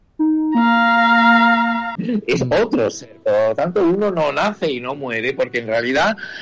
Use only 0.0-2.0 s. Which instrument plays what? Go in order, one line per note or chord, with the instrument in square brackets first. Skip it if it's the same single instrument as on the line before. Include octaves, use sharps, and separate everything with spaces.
[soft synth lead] D#4
[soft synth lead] A#3 [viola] F5 A#5